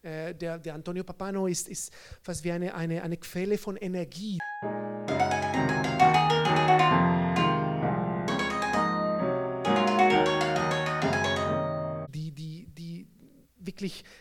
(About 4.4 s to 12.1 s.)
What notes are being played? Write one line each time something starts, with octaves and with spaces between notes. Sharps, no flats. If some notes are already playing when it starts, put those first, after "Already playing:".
Already playing: G#5
A#2 G#3 D#4
F#2 C#3 G#3 D#4 F5
F#5
G#5
G#5
C#2 C3 D#3 F#3 C4 A#5
G#5
F5
D#2 D#3 A#3 F#4
G#4
A#4
D#2 D#3 F#3 G#4
G#4
F#4
F4
F2 C3 F3 A#3
C3 D#3 G#3 F4
C2 A#2 F3 G#3
C#2 C#3 G#3 C4 C#5
C#5
D#5
G#5
G#2 F3 A#3 D#4 D#5
C3 F#3 C#4
G#2 F#3 A#3 C#4 G#4
F4
F4
F#4
D#2 D#3 F#3 A#4
C#5
F5
D#2 D#3 F#3 D#5
C#5
D#5
F#2 C#3 G#3 C4 F5
G#5
C#5
D#5
C3 D#3 A#3 C#4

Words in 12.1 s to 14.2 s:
die, die, die, wirklich